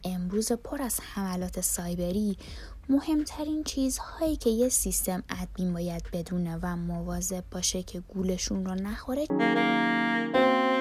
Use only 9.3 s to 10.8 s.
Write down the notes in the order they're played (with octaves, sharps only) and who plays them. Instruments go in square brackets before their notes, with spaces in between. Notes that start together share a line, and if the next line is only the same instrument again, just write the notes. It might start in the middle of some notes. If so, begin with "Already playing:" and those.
Already playing: [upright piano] D#3 F#3 C#4 G#4
[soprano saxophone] A#3
A#3
[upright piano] A#3 C#4 F#4 C5 F5 [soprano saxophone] C4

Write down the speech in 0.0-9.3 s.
امروز پر از حملات سایبری مهمترین چیزهایی که یه system admin باید بدونه و مواظب باشه که گولشون رو نخوره